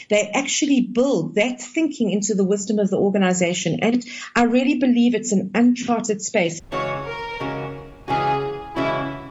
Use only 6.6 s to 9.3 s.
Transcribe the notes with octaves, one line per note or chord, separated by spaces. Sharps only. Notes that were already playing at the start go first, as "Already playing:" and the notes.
C#3 E3 G#3 C#4 F#4 C#5
A#4
C#3 E3 G#3 C#4 F#4
C#3 E3 G#3 C#4 F#4 G#4
C#3 E3 G#3 C#4 E4 F#4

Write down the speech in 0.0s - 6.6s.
They actually build that thinking into the wisdom of the organization. And I really believe it's an uncharted space.